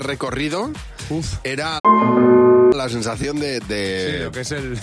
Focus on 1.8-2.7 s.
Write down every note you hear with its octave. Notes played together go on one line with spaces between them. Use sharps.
A3 C6
B2
B2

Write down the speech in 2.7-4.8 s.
la sensación de, de Sí, lo que es el-